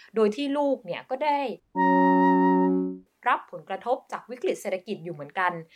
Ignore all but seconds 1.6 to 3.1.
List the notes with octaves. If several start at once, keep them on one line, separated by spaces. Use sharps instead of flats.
F#3 C#4 A#5